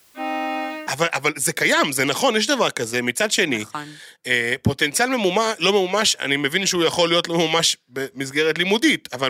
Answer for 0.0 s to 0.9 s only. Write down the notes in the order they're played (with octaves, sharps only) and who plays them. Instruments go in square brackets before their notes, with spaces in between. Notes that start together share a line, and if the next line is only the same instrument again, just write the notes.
[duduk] C4 [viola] D#4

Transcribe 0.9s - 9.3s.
אבל, אבל זה קיים, זה נכון, יש דבר כזה. מצד שני, נכון. אה, פוטנציאל ממומש, לא ממומש, אני מבין שהוא יכול להיות לא ממומש במסגרת לימודית, אבל